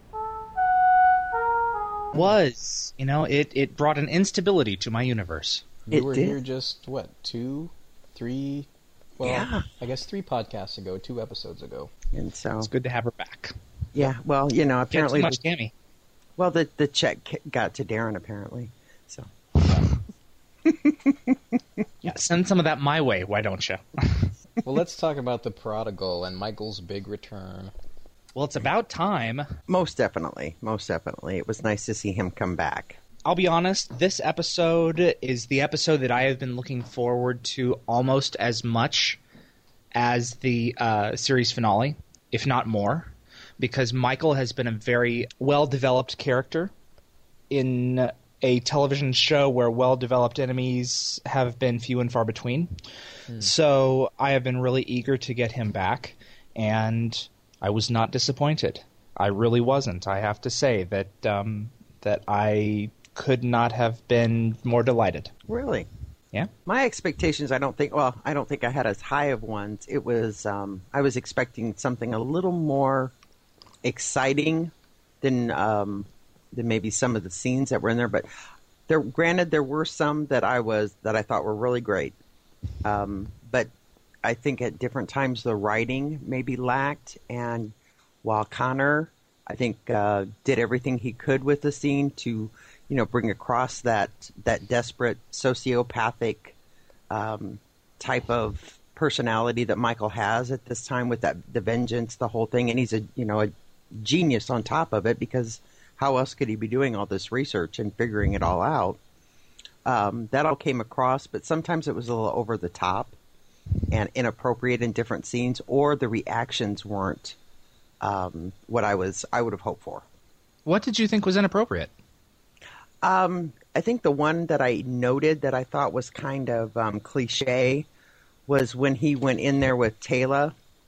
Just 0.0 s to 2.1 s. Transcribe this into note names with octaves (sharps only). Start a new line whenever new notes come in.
A4
F#5
A#4
G#4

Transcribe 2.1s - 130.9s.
was. You know, it, it brought an instability to my universe. You It were did. here just, what, two, three, well, Yeah. I guess three podcasts ago, two episodes ago. And so, It's good to have her back. yeah, well, you know, apparently, too much, Tammy. well, the, the check got to Darren, apparently. So, Yeah, send some of that my way, why don't you? well, let's talk about The Prodigal and Michael's big return. well, it's about time. most definitely, most definitely. It was nice to see him come back. I'll be honest, this episode is the episode that I have been looking forward to almost as much as the uh, series finale, if not more, because Michael has been a very well developed character in a television show where well developed enemies have been few and far between. So I have been really eager to get him back, and I was not disappointed. I really wasn't. I have to say that um, that I could not have been more delighted. Really. Yeah. My expectations, I don't think, well, I don't think I had as high of ones. It was, um, I was expecting something a little more exciting than, um, than maybe some of the scenes that were in there. But there, granted, there were some that I was, that I thought were really great. Um, but I think at different times the writing maybe lacked. And while Connor, I think, uh, did everything he could with the scene to, you know, bring across that that desperate sociopathic um, type of personality that Michael has at this time with that the vengeance, the whole thing, and he's a you know a genius on top of it because how else could he be doing all this research and figuring it all out? Um, that all came across, but sometimes it was a little over the top and inappropriate in different scenes, or the reactions weren't um, what I was I would have hoped for. What did you think was inappropriate? Um, I think the one that I noted that I thought was kind of um, cliche was when he went in there with Teyla